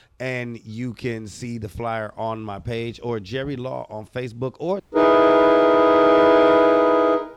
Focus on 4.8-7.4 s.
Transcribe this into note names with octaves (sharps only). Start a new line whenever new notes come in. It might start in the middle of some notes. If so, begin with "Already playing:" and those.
D#4 E4 G#4 A#4 B4